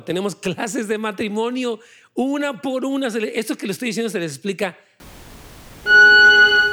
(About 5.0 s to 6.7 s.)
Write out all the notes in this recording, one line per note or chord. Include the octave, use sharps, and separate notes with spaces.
G#4 F#6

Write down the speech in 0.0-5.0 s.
Tenemos clases de matrimonio, una por una. Esto que le estoy diciendo se les explica